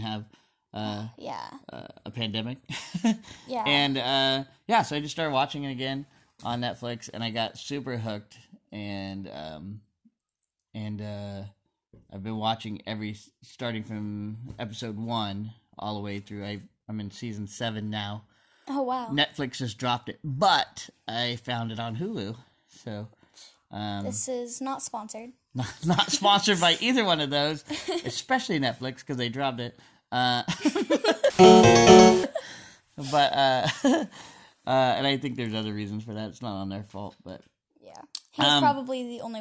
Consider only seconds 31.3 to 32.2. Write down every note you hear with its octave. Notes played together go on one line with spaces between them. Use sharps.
F#3 A3
A#2 C5
C#5
F#3 A3 D5
C#5